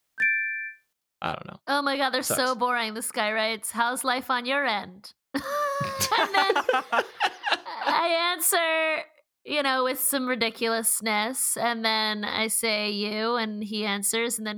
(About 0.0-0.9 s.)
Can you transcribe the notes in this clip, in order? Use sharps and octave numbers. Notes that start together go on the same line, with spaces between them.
G6 A6 D7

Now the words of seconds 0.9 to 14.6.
i don't know oh my god, they're so boring. This guy writes, "How's life on your end?" and then I answer, you know, with some ridiculousness, and then I say you, and he answers, and then